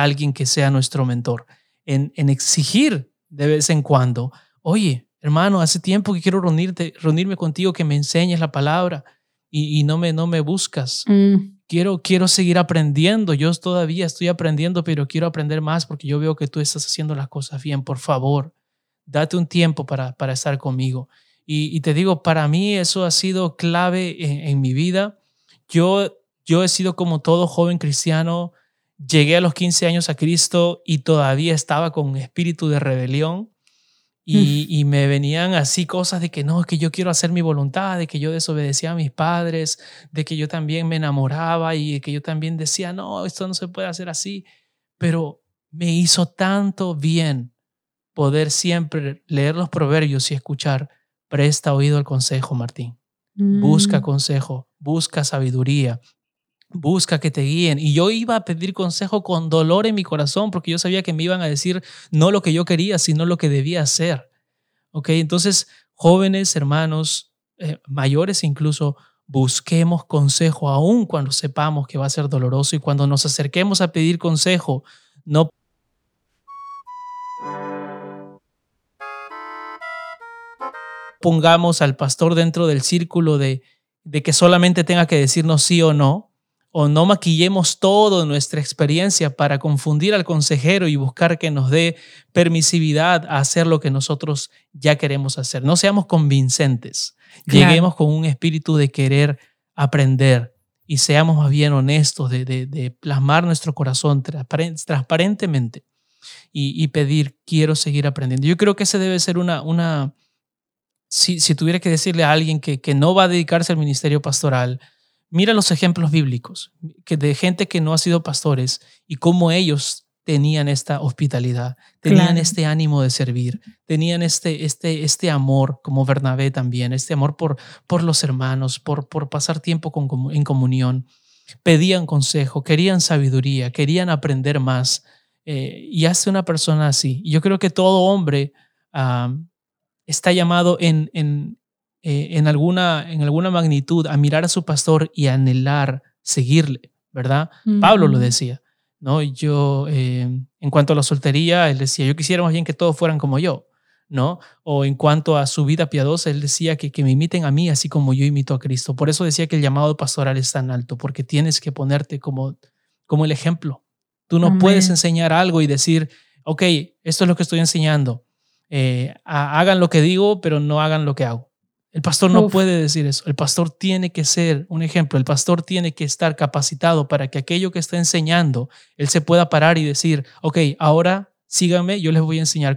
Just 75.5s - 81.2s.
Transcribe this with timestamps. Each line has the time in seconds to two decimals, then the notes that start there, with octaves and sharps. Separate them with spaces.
76.48 C#6
76.86 B5
77.40 D3 G3 B4
79.00 G#4 C#5 F5 G#5
79.30 D#4 F4 A4 B5
79.81 E5 F5 B5
80.21 A#4
80.60 C4 C#4 F4 A4
80.74 A#4 C5 D#5